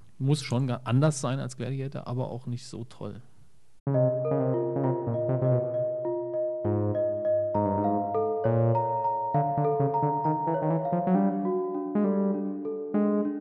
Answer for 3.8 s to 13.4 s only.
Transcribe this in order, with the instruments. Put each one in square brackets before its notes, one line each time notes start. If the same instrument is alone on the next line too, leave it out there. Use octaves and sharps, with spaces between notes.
[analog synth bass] C#3
[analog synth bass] C3 [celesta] D#5
[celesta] A#4
[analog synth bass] C#3
C3
[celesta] F4
[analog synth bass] C#3
[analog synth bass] C3 [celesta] F4
[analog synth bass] A#2
[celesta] D#5
[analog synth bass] C3
[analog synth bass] C3 [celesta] D#5
[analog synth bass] B2
[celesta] D#5
F4
D#5
[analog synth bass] G#2 [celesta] F4
[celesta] D#5
D#5
[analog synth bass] G#2 [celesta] A#5
[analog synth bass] G2
G#2
[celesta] F5
A4
[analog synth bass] A#2 [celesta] C#5
[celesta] A#5
A#5
[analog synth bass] D3 [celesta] F5
[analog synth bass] D3
[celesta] A4
[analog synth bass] C#3
[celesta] A#5
[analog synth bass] D3
[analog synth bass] D#3 [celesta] A#5
[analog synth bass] E3
[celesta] C#5
[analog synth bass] D#3
E3
[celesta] F5
[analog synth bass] F3
F#3
[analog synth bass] G3 [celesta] D4
[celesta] F#4
D4
[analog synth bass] G#3
[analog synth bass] G3 [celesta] A4
[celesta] D4
A4
[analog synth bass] G#3 [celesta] D4
[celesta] D4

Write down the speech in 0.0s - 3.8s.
muss schon anders sein als Gladiator, aber auch nicht so toll.